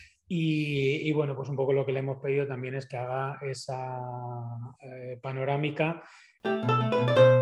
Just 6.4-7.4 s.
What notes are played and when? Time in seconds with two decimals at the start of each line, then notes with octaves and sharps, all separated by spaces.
6.45 A3 G4
6.63 B2
6.69 A4
6.81 A3
6.92 B4
6.98 B2
7.08 D5
7.16 B2 C5